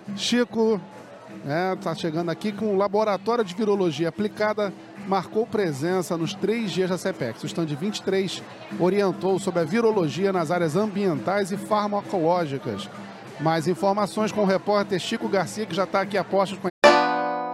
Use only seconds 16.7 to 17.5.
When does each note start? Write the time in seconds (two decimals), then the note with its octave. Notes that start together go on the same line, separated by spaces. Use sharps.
16.84 F3 B3 D4 D5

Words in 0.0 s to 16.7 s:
Chico, está né, chegando aqui com o Laboratório de Virologia Aplicada, marcou presença nos três dias da CEPEX. O stand 23 orientou sobre a virologia nas áreas ambientais e farmacológicas. Mais informações com o repórter Chico Garcia, que já está aqui a postos com a